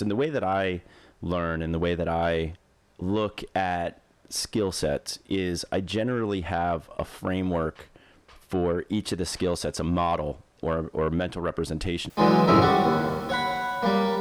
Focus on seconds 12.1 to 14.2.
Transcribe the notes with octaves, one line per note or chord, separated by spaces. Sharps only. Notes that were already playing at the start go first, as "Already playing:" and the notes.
D3 E3 F#3 G#3
C2 F2 G#2 C#4 A#4 E5
G3 F#5 C#6
D#2
C#5 F#5 B5
G3 A#3